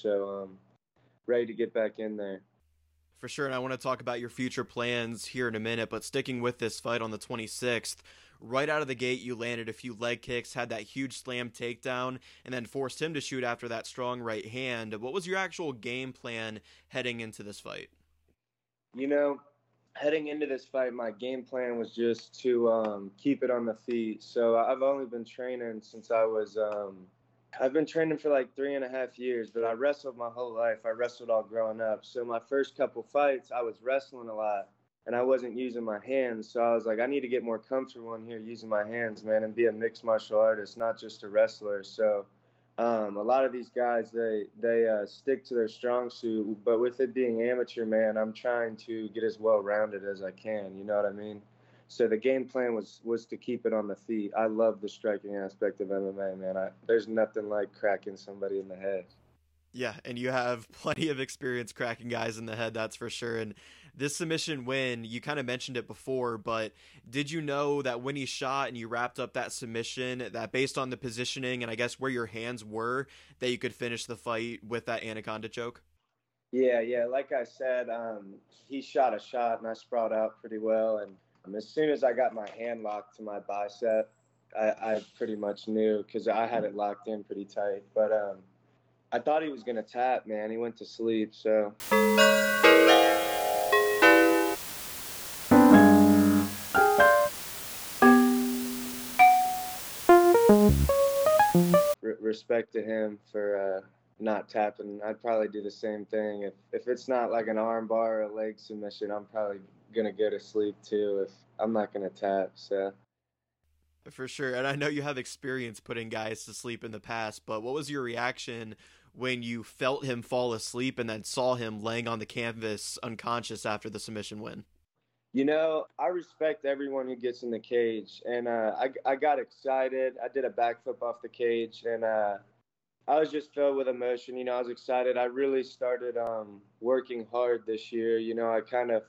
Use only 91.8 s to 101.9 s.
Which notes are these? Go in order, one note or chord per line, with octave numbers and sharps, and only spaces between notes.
G#3 A4
C#5 D#5 C#6 F#6 G6 B6
E4 G#4 A#4 B4 C#5 D#5
C5 D#5 F5 F#5 G#5
G#4
E4 G4 B4 D5 F5
B3 C4 D4 B4
G2 G#3 G#6
G#4 G5 F6
D5 F5 C6 G6
B3 G4
F#5
F4
A#4
G#3
C#2
C#5
D#5
G#5
F3
D5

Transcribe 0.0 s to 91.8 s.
so um, ready to get back in there. For sure, and I want to talk about your future plans here in a minute, but sticking with this fight on the 26th, right out of the gate, you landed a few leg kicks, had that huge slam takedown, and then forced him to shoot after that strong right hand. What was your actual game plan heading into this fight? You know, heading into this fight, my game plan was just to um, keep it on the feet. So I've only been training since I was um, I've been training for like three and a half years, but I wrestled my whole life. I wrestled all growing up. So my first couple fights, I was wrestling a lot and I wasn't using my hands. So I was like, I need to get more comfortable in here using my hands, man, and be a mixed martial artist, not just a wrestler. So um, a lot of these guys, they they uh, stick to their strong suit, but with it being amateur, man, I'm trying to get as well rounded as I can. You know what I mean? So the game plan was was to keep it on the feet. I love the striking aspect of MMA, man. I, there's nothing like cracking somebody in the head. Yeah, and you have plenty of experience cracking guys in the head, that's for sure. And this submission win, you kind of mentioned it before, but did you know that when he shot and you wrapped up that submission, that based on the positioning and I guess where your hands were, that you could finish the fight with that anaconda choke? Yeah, yeah. Like I said, um, he shot a shot and I sprawled out pretty well. And um, as soon as I got my hand locked to my bicep, I, I pretty much knew because I had it locked in pretty tight. But um, I thought he was gonna tap, man. He went to sleep, so